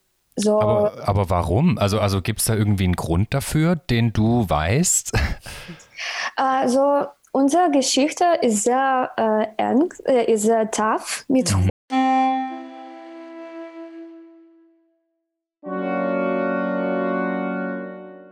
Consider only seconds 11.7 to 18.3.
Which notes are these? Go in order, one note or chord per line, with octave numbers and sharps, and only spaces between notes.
C4
E4
F#3 A#3 C#4 D4 F4 F#4